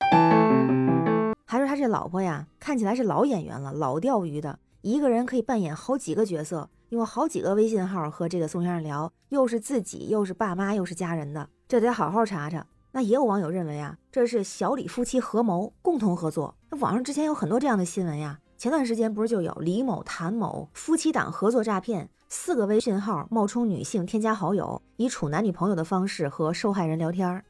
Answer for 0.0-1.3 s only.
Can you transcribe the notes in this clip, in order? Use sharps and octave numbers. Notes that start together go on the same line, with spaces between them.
G5
E3 A5
A3
C3
C3
E3
A3